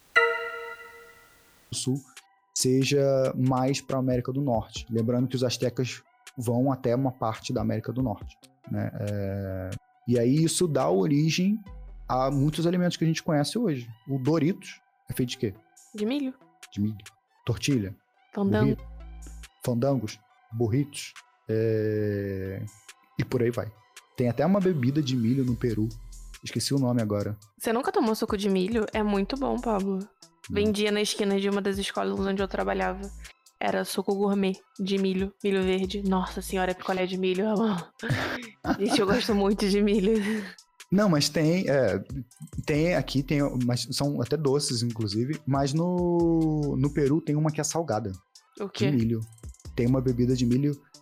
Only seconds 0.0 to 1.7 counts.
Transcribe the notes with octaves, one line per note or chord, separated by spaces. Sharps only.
A#4 E5 F6 B6